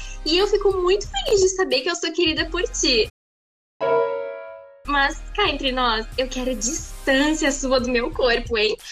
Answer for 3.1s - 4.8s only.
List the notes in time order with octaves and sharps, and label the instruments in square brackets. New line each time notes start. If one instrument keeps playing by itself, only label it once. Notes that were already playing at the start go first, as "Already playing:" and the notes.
[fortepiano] A#4 C#5 E5 B5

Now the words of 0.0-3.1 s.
E eu fico muito feliz de saber que eu sou querida por ti.